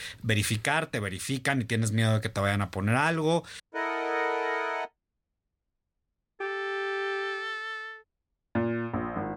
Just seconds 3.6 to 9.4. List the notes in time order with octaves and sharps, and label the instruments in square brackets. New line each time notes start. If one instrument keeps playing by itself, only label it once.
[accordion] E4 A4 A#4 D#5 F#5
[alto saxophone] G4 [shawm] A4
[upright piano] A#2
A#1
G#1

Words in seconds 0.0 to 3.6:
verificar, te verifican y tienes miedo de que te vayan a poner algo,